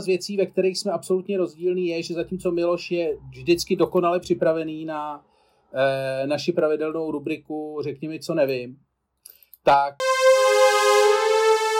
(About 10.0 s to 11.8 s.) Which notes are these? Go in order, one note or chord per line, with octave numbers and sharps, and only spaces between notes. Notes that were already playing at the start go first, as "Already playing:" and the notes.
Already playing: C5
G#4
A4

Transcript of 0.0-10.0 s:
věcí, ve kterých jsme absolutně rozdílní, je, že zatímco Miloš je vždycky dokonale připravený na eh, naši pravidelnou rubriku Řekni mi, co nevím, tak